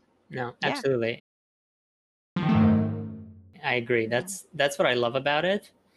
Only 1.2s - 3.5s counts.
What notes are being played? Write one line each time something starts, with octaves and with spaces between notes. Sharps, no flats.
F3
D#3
A3
G#2
F#2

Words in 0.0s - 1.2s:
no absolutely.